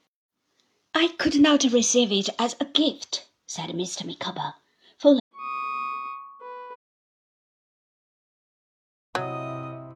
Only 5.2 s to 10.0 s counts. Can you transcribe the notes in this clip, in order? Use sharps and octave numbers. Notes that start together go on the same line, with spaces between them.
C#6 D#6
B4
C3 F#3 E4 D#5 D#6